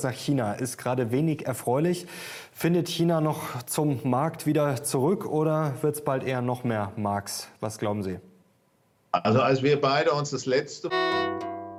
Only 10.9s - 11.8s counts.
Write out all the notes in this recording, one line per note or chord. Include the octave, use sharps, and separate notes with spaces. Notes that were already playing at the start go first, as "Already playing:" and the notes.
Already playing: E3 F#4
G2
G2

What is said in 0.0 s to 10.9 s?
nach China. Ist gerade wenig erfreulich. Findet China noch zum Markt wieder zurück oder wird es bald eher noch mehr Marks? Was glauben Sie? Also als wir beide uns das letzte